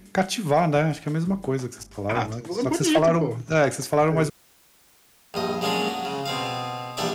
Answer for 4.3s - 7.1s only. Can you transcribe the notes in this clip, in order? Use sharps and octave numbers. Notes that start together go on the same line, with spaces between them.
A#1 G2 D#5
F#3 G#3 A#3 C#4 D4 G#4
F#3
C#3
B2 C4 F5
A#1 E3 G3 D4 E5 D6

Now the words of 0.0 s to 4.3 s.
cativar, né? Acho que é a mesma coisa que vocês falaram, ah, né? Só que bonito, vocês falaram. Pô. É, que vocês falaram mais